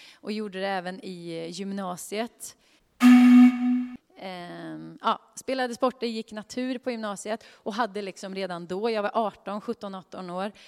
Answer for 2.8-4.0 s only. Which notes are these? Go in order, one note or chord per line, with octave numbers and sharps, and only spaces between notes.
B3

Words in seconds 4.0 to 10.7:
Ehm, ja, spelade sporter, gick natur på gymnasiet och hade liksom redan då, jag var 18, 17, 18 år,